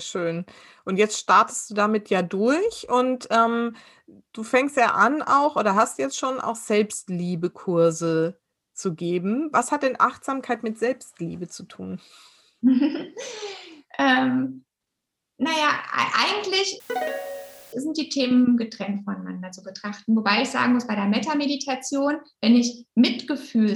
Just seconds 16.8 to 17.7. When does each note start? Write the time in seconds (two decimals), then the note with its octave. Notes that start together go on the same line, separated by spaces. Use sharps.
16.90 B4
16.95 F#5
17.01 D#5
17.07 C#5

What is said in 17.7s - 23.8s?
sind die Themen getrennt voneinander zu betrachten. Wobei ich sagen muss, bei der Metameditation, wenn ich Mitgefühl